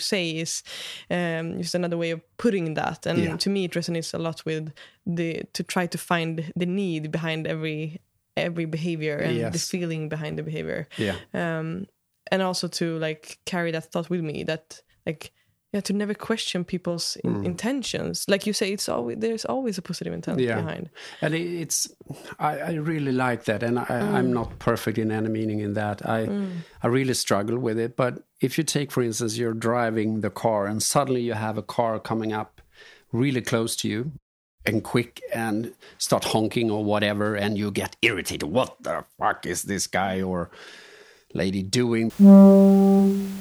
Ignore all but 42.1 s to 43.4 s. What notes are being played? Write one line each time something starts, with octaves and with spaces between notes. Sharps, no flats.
G3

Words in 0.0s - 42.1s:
say is um, just another way of putting that. And yeah. to me, it resonates a lot with the to try to find the need behind every every behavior and yes. the feeling behind the behavior. Yeah. Um, and also to like carry that thought with me that like yeah to never question people's in mm. intentions like you say it's always there's always a positive intent yeah. behind and it's I, I, really like that and I, mm. i'm not perfect in any meaning in that i mm. i really struggle with it but if you take for instance you're driving the car and suddenly you have a car coming up really close to you and quick and start honking or whatever and you get irritated what the fuck is this guy or lady doing